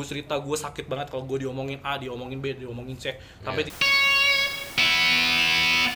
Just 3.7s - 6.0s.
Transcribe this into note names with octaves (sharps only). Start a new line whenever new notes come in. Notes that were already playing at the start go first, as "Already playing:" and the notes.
C#5
B3 E4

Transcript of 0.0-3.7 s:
cerita gue sakit banget kalau gue diomongin A diomongin B diomongin C. Sampai Iya.